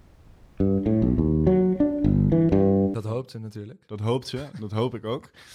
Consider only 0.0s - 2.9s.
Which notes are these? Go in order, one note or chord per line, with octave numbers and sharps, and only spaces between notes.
G2
A2
B1
D#2
F#3
D4
G1
E3
G2